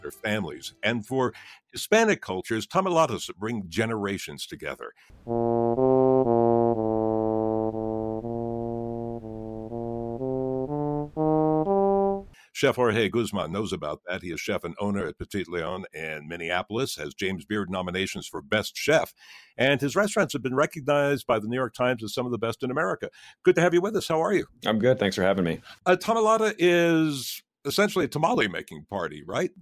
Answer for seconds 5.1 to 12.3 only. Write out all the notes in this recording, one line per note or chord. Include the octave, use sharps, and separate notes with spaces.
A#2
C3
A#2
A2
A2
A#2
A2
A#2
C3
D3
D#3
G3